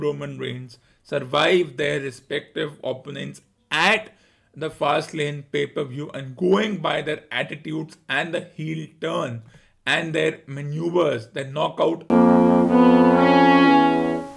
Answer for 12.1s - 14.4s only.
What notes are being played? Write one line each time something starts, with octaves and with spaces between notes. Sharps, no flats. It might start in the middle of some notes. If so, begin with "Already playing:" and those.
Already playing: F2 A#3
F2 B3
C#4
E2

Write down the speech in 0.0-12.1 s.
Roman Reigns survive their respective opponents at the Fastlane pay per view and going by their attitudes and the heel turn, and their maneuvers, their knockout